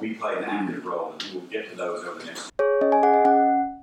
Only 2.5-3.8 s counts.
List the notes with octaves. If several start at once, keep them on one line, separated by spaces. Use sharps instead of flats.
G#4 C#5
C#4 D#5
G#5
G#4 F#5
D#5
C#4 F#5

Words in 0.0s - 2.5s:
we play an active role, and we will get to those over the next